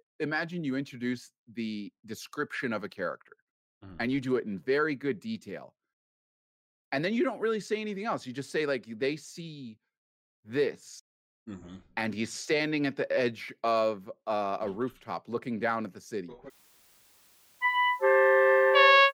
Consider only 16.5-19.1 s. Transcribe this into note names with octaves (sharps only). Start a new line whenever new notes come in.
B5
G4 C5 A5
C#5